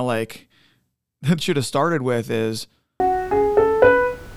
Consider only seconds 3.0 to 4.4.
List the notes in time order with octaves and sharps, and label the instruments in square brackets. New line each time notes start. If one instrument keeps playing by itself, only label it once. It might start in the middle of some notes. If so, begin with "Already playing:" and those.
Already playing: [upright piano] F#4
G#4
A4
B4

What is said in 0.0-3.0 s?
like that should have started with is